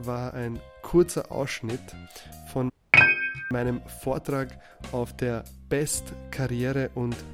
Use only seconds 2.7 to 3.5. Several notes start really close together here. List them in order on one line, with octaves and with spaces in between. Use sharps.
C#7 D#7 G6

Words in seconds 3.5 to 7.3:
meinem Vortrag auf der Best Karriere und